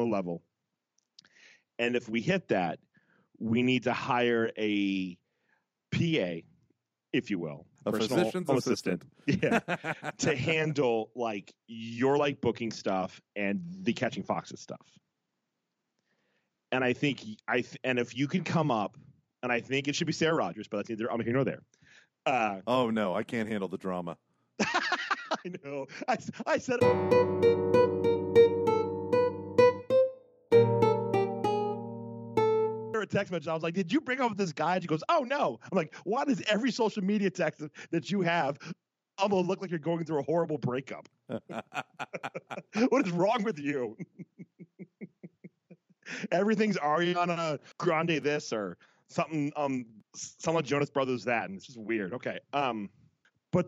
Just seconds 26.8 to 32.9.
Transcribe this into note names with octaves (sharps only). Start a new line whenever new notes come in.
G2 D#3 F#3 B4
B4
A#4
B4
A#4
A#4
A4
B4
B4
C5
A#2 G3 A#4
A4
G4
G#4
A4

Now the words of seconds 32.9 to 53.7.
her a text message. I was like, "Did you bring up this guy?" And she goes, "Oh no." I'm like, "Why does every social media text that you have almost look like you're going through a horrible breakup? what is wrong with you?" Everything's Ariana Grande this or something. Um, some of Jonas Brothers that, and it's just weird. Okay. Um, but